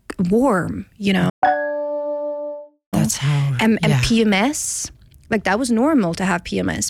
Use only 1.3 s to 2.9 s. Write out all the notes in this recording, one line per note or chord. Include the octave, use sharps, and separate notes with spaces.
D4 F#5 G#6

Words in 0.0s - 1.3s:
warm, you know?